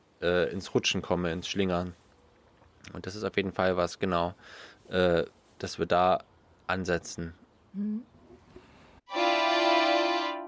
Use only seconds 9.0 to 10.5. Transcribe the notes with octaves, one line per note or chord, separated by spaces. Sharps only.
D4 E4 F4 D5 G5 B5